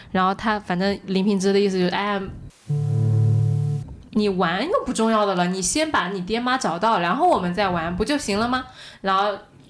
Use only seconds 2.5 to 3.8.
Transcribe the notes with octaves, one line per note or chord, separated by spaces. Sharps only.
A2 D3